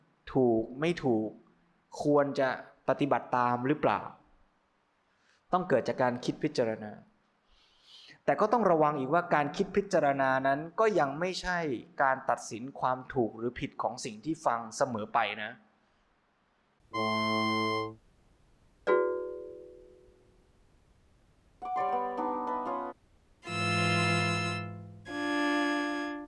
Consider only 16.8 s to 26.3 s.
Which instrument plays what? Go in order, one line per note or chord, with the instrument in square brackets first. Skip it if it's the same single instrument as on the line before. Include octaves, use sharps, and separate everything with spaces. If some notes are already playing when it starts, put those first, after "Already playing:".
[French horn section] A2 [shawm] C6
[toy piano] E4 F#4 G#4 B4 D5
[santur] F#5 D6
G3 C#5 D5 C6
B3 G5
B3 D4 D#4
B4 D#5 E5 A5
C#4 F4 D#6
[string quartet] G#2 E3 F4 C6 E6
D4 F4 G#6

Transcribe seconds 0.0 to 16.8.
ถูกไม่ถูกควรจะปฏิบัติตามหรือเปล่าต้องเกิดจากการคิดพิจารณาแต่ก็ต้องระวังอีกว่าการคิดพิจารณานั้นก็ยังไม่ใช่การตัดสินความถูกหรือผิดของสิ่งที่ฟังเสมอไปนะ